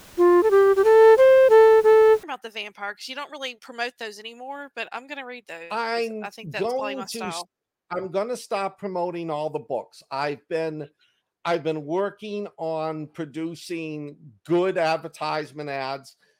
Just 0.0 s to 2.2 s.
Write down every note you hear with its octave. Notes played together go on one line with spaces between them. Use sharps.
F4
A4
G4
G4
A4
C5
A4
A4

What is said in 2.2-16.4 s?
about the vampire because you don't really promote those anymore, but I'm going to read those. I'm I think that's probably my to, style. I'm going to stop promoting all the books. I've been I've been working on producing good advertisement ads.